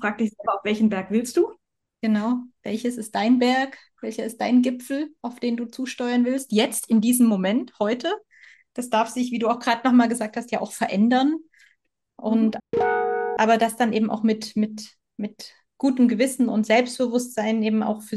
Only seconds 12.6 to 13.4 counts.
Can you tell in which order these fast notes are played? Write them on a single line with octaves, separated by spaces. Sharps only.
A#4 G#4 F#5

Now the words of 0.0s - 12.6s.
frag dich selber, auf welchen Berg willst du? Genau. Welches ist dein Berg? Welcher ist dein Gipfel, auf den du zusteuern willst? Jetzt, in diesem Moment, heute. Das darf sich, wie du auch gerade nochmal gesagt hast, ja auch verändern. Und mhm.